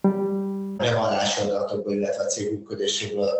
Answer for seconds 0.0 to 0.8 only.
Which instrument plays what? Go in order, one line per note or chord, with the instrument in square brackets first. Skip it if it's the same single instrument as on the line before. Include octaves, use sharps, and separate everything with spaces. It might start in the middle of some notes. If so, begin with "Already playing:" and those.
[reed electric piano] G3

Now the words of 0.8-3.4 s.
bevallási adatokból, illetve a cég működéséből